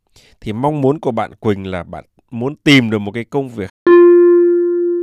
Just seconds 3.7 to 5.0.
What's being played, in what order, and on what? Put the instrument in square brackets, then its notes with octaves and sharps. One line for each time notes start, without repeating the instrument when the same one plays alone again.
[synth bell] F4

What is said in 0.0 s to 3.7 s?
Thì mong muốn của bạn quỳnh là bạn muốn tìm được một cái công việc